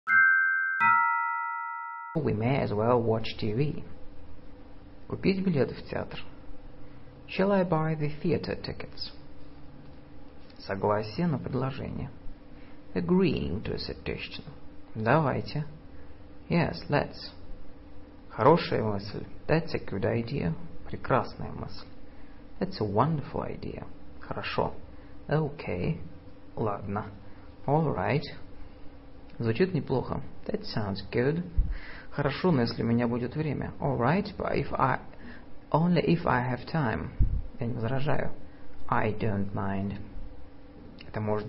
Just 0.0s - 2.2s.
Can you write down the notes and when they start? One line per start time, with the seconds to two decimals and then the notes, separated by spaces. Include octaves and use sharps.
0.07 E6 F#6 G6 C7
0.80 A#5 E6 F6 B6 D#7